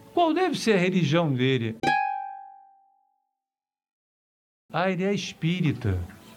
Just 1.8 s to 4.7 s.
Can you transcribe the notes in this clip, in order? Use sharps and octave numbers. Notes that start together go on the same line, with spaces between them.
G5 G#5